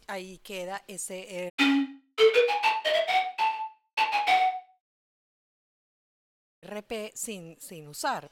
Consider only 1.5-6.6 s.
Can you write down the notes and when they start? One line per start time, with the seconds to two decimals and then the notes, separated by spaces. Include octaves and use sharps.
1.59 C#4
2.18 A4
2.34 B4
2.48 G#5
2.63 A5
2.85 D#5
2.93 E5
3.08 F#5
3.38 A5
3.97 A5
4.12 G#5
4.27 F#5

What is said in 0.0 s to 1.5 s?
ahí queda ese